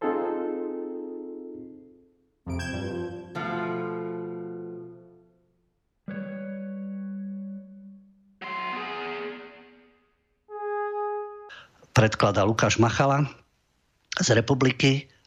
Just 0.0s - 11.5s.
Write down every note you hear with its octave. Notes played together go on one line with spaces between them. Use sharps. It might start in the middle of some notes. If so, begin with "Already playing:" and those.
C4 D#4 F4 G#4 A4 C5
F2 C3 C4 D7
G6 G#6 E7
G2 F3
F3
B2 F3 A3
G3 B4 C#5
F#3 C6
B3 G#4
G#4